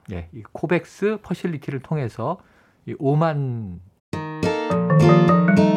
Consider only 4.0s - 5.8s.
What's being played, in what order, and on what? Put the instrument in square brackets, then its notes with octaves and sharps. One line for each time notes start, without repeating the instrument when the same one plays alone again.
[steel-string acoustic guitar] D#3
A#3 D#4 A4
[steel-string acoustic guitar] A#2 [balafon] F3
[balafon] D#3
[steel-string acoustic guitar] G3 A#3 F4 A4
[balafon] F3
[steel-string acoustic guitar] D#3 [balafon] F3
[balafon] G3
[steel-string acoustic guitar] A3 D#4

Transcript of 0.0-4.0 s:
예, 이 COVAX Facility를 통해서 이 5만